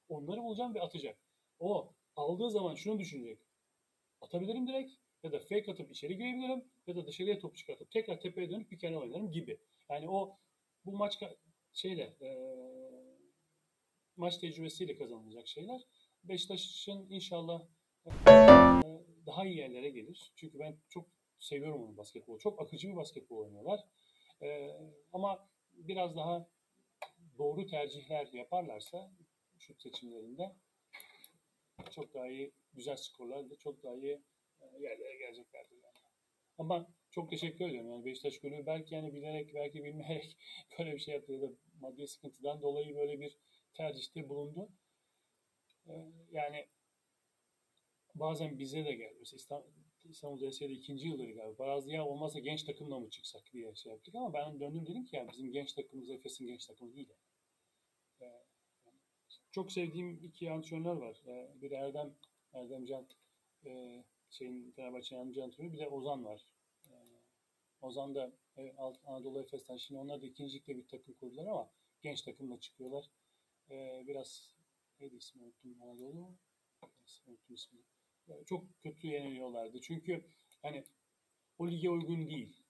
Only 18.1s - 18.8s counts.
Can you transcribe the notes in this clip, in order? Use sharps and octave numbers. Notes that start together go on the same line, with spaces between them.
A3 C#5
F2 D5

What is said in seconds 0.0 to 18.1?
Onları bulacağım ve atacak. O aldığı zaman şunu düşünecek. Atabilirim direkt ya da fake atıp içeri girebilirim ya da dışarıya top çıkartıp tekrar tepeye dönüp bir kenar oynarım gibi. Yani o bu maç şeyle e, maç tecrübesiyle kazanılacak şeyler. Beşiktaş'ın inşallah